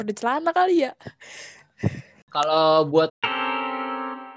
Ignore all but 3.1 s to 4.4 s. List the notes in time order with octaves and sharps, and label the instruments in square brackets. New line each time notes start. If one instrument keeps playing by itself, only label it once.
[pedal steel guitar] C4 C#4 G4 A4 A#4